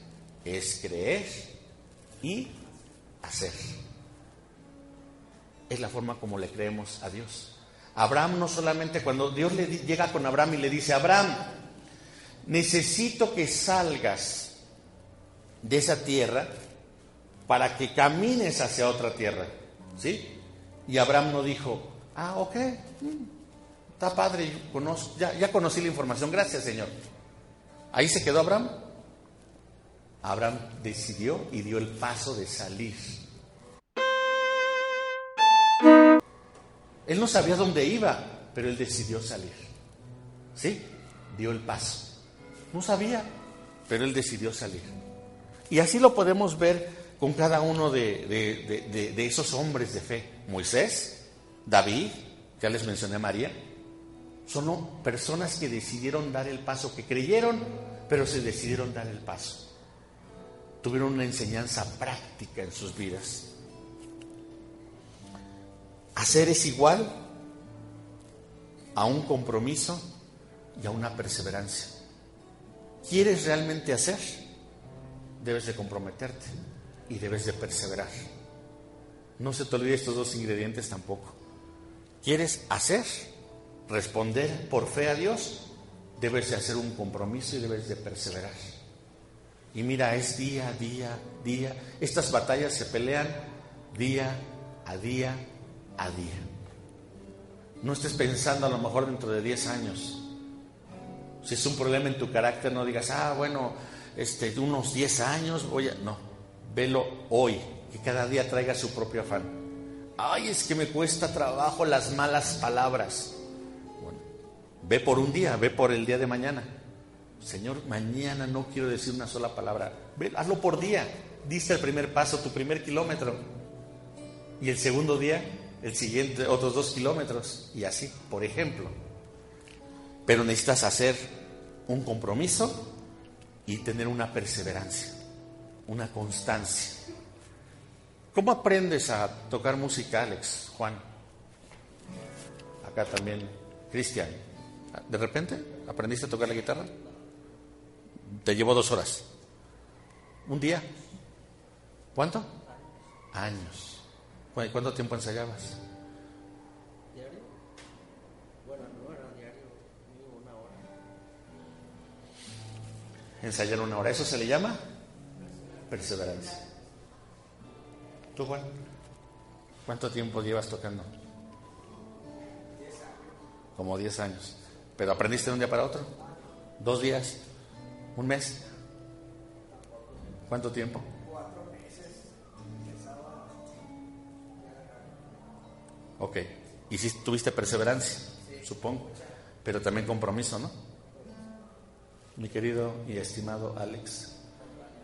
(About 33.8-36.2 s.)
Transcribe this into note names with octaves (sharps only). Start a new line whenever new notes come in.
C5
A5
B3 D#4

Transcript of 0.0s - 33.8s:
es creer y hacer. Es la forma como le creemos a Dios. Abraham no solamente cuando Dios le llega con Abraham y le dice, Abraham, necesito que salgas de esa tierra para que camines hacia otra tierra. ¿Sí? Y Abraham no dijo, Ah, ok. Mm, está padre, ya, ya conocí la información. Gracias, Señor. Ahí se quedó Abraham. Abraham decidió y dio el paso de salir.